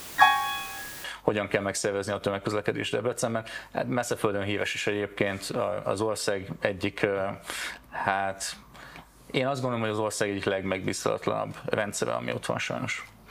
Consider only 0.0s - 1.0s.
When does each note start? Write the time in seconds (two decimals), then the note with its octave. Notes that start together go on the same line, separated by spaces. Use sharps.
0.18 G5 G#5 C#6 G#6 A#6